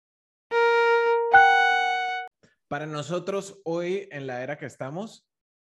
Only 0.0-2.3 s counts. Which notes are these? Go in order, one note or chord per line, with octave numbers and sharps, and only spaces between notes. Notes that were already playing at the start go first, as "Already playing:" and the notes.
A#4
F#5 G5 F#6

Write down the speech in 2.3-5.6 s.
Para nosotros hoy, en la era que estamos,